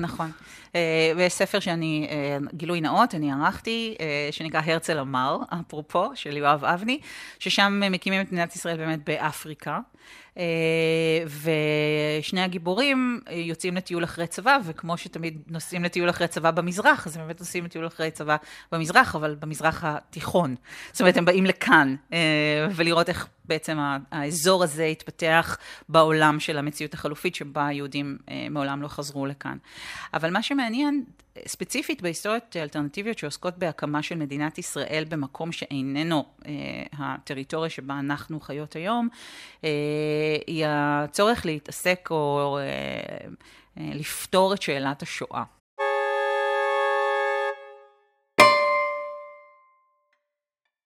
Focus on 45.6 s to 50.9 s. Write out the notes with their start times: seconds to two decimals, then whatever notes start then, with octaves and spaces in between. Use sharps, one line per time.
45.79 G#4 C#5 A5 C#6
48.40 D5 C6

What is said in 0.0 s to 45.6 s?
נכון. אה, ויש ספר שאני, אה, גילוי נאות, אני ערכתי, אה, שנקרא הרצל אמר, אפרופו, של יואב אבני, ששם מקימים את מדינת ישראל באמת באפריקה. ושני הגיבורים יוצאים לטיול אחרי צבא, וכמו שתמיד נוסעים לטיול אחרי צבא במזרח, אז הם באמת נוסעים לטיול אחרי צבא במזרח, אבל במזרח התיכון. זאת אומרת, הם באים לכאן, ולראות איך בעצם האזור הזה התפתח בעולם של המציאות החלופית, שבה היהודים מעולם לא חזרו לכאן. אבל מה שמעניין, ספציפית בהיסטוריות אלטרנטיביות שעוסקות בהקמה של מדינת ישראל במקום שאיננו אה, הטריטוריה שבה אנחנו חיות היום, אה, היא הצורך להתעסק או אה, אה, לפתור את שאלת השואה.